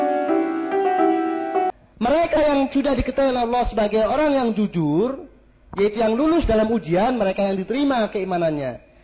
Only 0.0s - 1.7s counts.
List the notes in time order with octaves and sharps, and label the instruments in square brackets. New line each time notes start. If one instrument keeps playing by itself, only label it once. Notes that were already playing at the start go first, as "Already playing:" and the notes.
Already playing: [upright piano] C#4 D4 F#4
E4 G4
G4
F#4
E4 G4
F#4